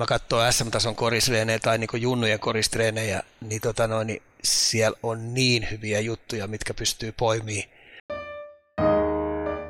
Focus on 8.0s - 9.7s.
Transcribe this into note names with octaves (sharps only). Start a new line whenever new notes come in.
D5
D#2 D#3 G#3 D#5
D5